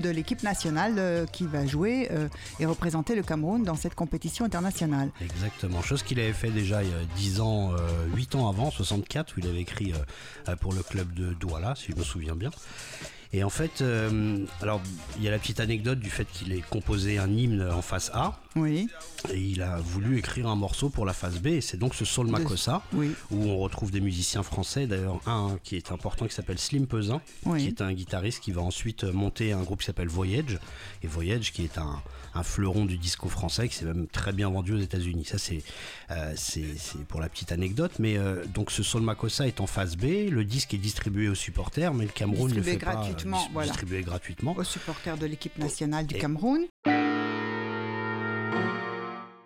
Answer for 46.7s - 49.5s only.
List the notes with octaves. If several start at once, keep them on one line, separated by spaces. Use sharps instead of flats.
A2 D4 F#4 G#4 A#4 F#5 B6
A#2 F#3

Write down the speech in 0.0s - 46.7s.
de l'équipe nationale qui va jouer et représenter le Cameroun dans cette compétition internationale. Exactement, chose qu'il avait fait déjà il y a 10 ans, 8 ans avant, 64, où il avait écrit pour le club de Douala, si je me souviens bien. Et en fait, alors il y a la petite anecdote du fait qu'il ait composé un hymne en face A. Oui. Et il a voulu écrire un morceau pour la phase B, et c'est donc ce Sol Makossa, où on retrouve des musiciens français, d'ailleurs un qui est important qui s'appelle Slim Pesin, qui est un guitariste qui va ensuite monter un groupe qui s'appelle Voyage, et Voyage qui est un, fleuron du disco français qui s'est même très bien vendu aux États-Unis. Ça c'est euh, pour la petite anecdote, mais euh, donc ce Sol Makossa est en phase B, le disque est distribué aux supporters, mais le Cameroun le fait gratuitement, distribué gratuitement aux supporters de l'équipe nationale du Cameroun.